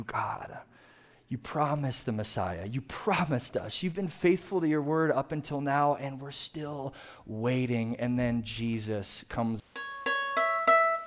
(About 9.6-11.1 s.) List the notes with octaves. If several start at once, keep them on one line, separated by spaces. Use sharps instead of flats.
C#5
C#5
E5
E5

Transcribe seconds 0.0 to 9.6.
God? You promised the Messiah. You promised us. You've been faithful to your word up until now, and we're still waiting. And then Jesus comes